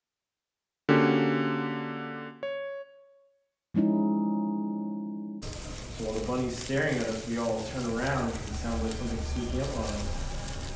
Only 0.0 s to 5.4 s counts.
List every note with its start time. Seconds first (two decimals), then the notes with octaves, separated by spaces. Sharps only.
0.89 D3 A#3 C#4 F#4 G4
2.43 C#5
3.74 F3 G#3 C#4 D#4 E4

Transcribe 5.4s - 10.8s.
So while the bunny's staring at us, we all turn around because it sounds like something sneaking up on us.